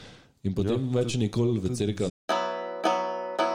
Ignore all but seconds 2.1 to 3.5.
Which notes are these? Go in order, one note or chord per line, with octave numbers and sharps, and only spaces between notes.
F#3 B3 E4
F#3 B3 E4
F#3 B3 E4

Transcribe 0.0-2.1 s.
in potem ja, več nikoli v crkvo